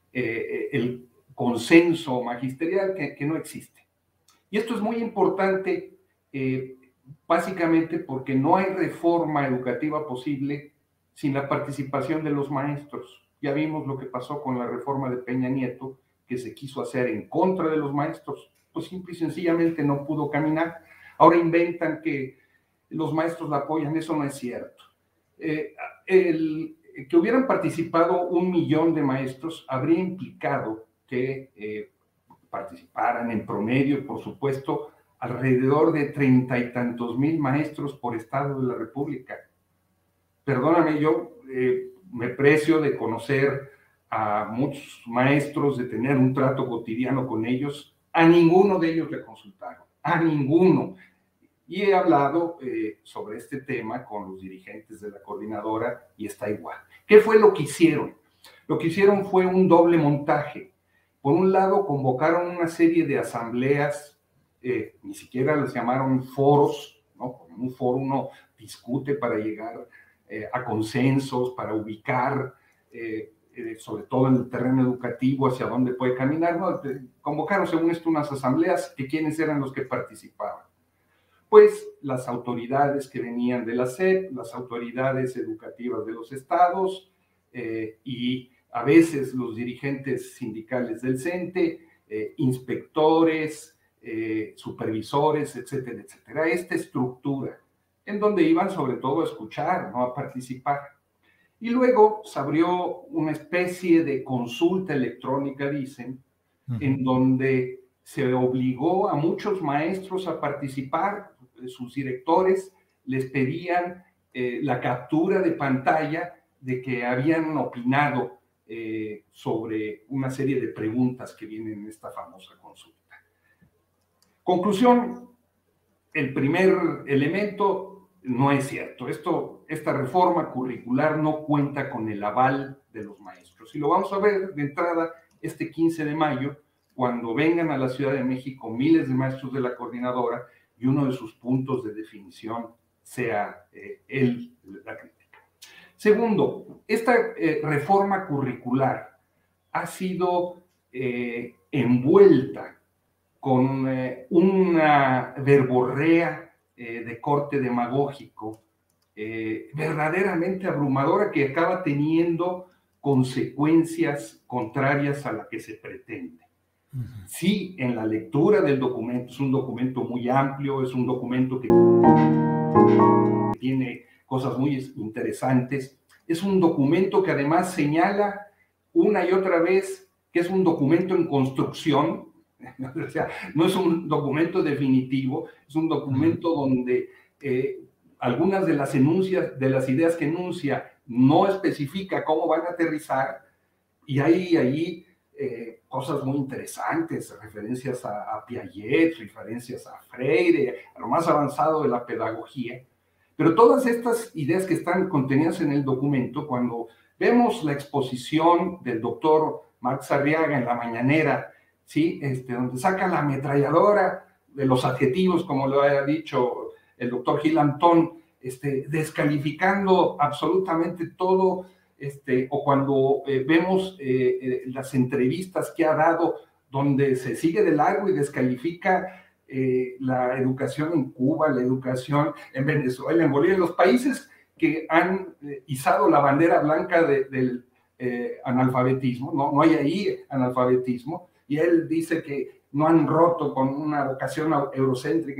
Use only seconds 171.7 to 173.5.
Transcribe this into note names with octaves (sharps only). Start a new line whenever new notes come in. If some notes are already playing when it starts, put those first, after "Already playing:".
Already playing: A#2 F3 A#3 C#4 F4 G#5
D#3 A#3 D#4 G5 A#5
A#2 G#3 D#4 G#5 C6
A#5 C#6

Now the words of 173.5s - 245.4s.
tiene cosas muy interesantes, es un documento que además señala una y otra vez que es un documento en construcción, o sea, no es un documento definitivo, es un documento donde eh, algunas de las enuncias, de las ideas que enuncia, no especifica cómo van a aterrizar, y hay ahí eh, cosas muy interesantes, referencias a, a, Piaget, referencias a Freire, a lo más avanzado de la pedagogía. Pero todas estas ideas que están contenidas en el documento, cuando vemos la exposición del doctor Max Arriaga en la mañanera, ¿sí? Este, donde saca la ametralladora de los adjetivos, como lo ha dicho el doctor Gil Antón, este, descalificando absolutamente todo, este, o cuando eh, vemos eh, eh, las entrevistas que ha dado, donde se sigue de largo y descalifica la educación en Cuba, la educación en Venezuela, en Bolivia, en los países que han izado la bandera blanca del analfabetismo, ¿no? no hay ahí analfabetismo, y él dice que no han roto con una vocación eurocéntrica